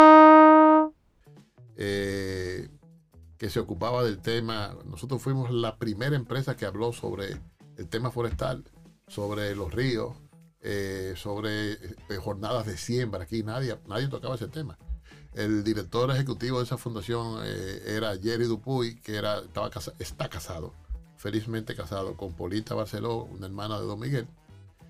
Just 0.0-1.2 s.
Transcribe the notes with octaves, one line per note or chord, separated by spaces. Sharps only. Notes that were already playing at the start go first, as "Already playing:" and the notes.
Already playing: D#4